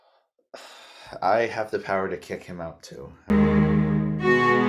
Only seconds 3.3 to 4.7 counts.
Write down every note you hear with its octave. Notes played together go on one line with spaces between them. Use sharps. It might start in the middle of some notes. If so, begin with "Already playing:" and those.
Already playing: D#2 D#3 G#3
B2 G#3 B3 F#4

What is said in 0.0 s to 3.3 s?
I have the power to kick him out too.